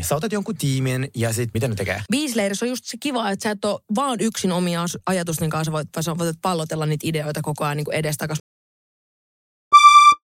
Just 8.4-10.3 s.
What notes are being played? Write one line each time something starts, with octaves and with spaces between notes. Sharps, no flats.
D6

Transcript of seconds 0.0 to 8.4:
Sä otat jonkun tiimin ja sit mitä ne tekee? Biisileirissä on just se kiva, että sä et ole vaan yksin omia ajatusten kanssa, voit, vaan sä voit pallotella niitä ideoita koko ajan niin edestakas.